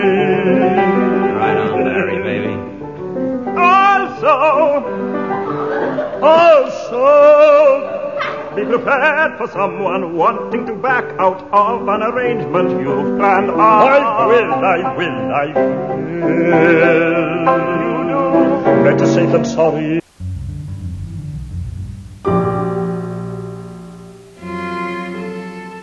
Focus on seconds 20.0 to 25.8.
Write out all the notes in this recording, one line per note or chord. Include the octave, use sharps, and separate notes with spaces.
F#2
C2
D3
G2
F2
G1
E3
D3
B1
F2
A#1
G2
A#1 F#4 G4 D6
F2 F#3 F4
A4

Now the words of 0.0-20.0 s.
also, be prepared for someone wanting to back out of an arrangement you've planned. Ah, I will, I will, I will. Better safe than sorry.